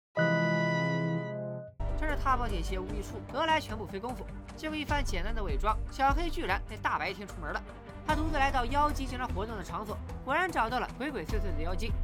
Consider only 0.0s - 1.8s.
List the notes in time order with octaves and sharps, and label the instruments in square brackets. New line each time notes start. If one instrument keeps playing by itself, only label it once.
[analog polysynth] C3 F3 G#3 [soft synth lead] E3 [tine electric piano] D#5 F#6 [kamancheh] B5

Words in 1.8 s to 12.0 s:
真是踏破铁鞋无觅处，得来全不费功夫。经过一番简单的伪装，小黑居然在大白天出门了。他独自来到妖姬经常活动的场所，果然找到了鬼鬼祟祟的妖姬。